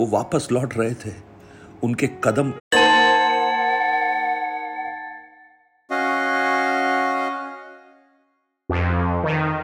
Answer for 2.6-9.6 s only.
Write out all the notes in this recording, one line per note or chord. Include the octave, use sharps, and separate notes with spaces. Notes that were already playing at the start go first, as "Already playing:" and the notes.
A#3 D#4 C5 F#5 A5 G#6 A6 F#7
C#4 F#4 D#5 F5
F2
D#3